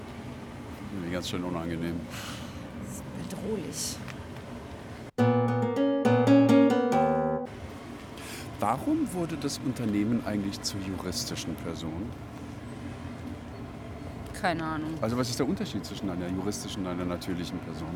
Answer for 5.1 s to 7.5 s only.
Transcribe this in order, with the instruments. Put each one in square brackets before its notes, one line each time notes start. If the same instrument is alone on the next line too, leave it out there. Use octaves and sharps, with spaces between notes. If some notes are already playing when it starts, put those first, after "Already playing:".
[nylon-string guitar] A#2 B3
B3
A#3
C#4
A#2 B3
C#4
A#3 C#4
B3
D#2